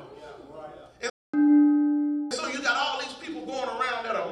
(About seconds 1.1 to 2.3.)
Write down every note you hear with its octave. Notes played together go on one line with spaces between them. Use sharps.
D4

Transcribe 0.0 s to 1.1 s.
yeah, right. And